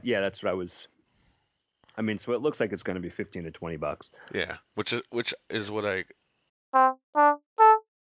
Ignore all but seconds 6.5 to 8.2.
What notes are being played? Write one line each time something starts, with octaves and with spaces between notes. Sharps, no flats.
C4
D4
A4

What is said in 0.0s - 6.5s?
yeah, that's what I was. I mean, so it looks like it's going to be fifteen to twenty bucks. Yeah, which is which is what I